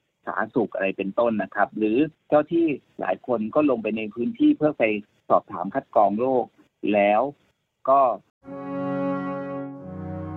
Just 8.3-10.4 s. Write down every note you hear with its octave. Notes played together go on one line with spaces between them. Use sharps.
C#3 F#3 C#4
F#2 D#3 F#3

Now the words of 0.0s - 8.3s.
สาธารณสุขอะไรเป็นต้นนะครับ หรือเจ้าหน้าที่หลายคนก็ลงไปในพื้นที่เพื่อไปสอบถามคัดกรองโรคแล้วก็